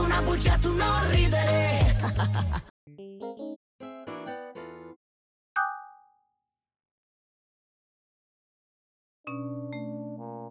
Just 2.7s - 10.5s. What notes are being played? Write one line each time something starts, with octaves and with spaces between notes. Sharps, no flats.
D3
G3
G#3 C4 A#4 F5
A3 C#4 D#4
C4 G#4 E5
E3 A#3 B3 D4 E4 F#4
B3 D5 F#5 G5
E2 F4 A4 B4
G5 G#5 D6 D#6 F#6 G6
B2 C#4 D4
A3
A#2